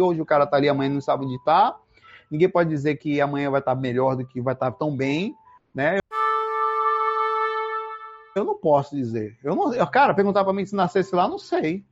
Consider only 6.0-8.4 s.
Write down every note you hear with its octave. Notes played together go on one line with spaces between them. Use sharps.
A4 D6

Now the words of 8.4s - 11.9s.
Eu não posso dizer. Eu não, eu, cara, perguntar para mim se nascesse lá, não sei.